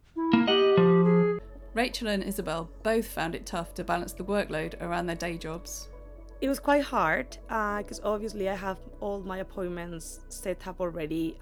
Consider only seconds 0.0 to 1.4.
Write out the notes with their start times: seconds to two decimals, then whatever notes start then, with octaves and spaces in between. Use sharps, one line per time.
0.16 E4
0.33 A#3
0.47 G4 D#5 F#5
0.77 F3
1.04 G#4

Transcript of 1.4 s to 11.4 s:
Rachael and Isabel both found it tough to balance the workload around their day jobs. It was quite hard because uh, obviously I have all my appointments set up already.